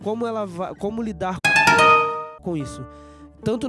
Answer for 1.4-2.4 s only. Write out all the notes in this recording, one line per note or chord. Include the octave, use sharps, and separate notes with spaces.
G#5
A5
A#4
D#5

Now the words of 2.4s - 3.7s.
com isso, tanto